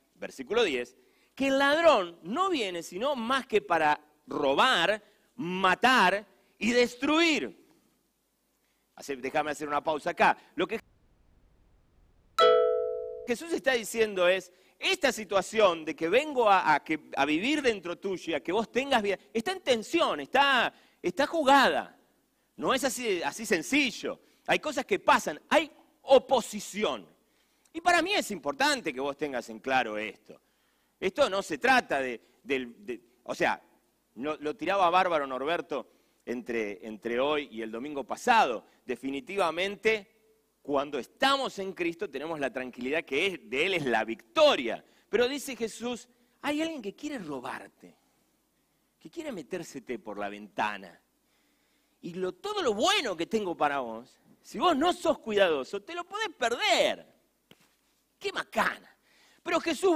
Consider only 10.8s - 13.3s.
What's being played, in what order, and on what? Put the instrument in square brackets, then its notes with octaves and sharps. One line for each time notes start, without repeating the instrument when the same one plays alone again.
[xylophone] A4 B4 E5 E6